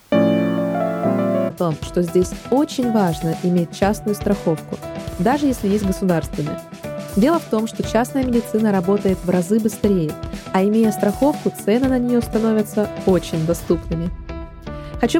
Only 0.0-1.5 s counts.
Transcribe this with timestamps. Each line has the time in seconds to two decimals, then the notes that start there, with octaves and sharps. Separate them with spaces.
0.12 A2 F3 A3 C#4 D5
0.58 D5
0.75 F5
0.80 E5
1.03 A#2 G3 C4 F4 E5
1.19 D5
1.35 C#5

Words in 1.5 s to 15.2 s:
том, что здесь очень важно иметь частную страховку, даже если есть государственная. Дело в том, что частная медицина работает в разы быстрее, а имея страховку, цены на нее становятся очень доступными. Хочу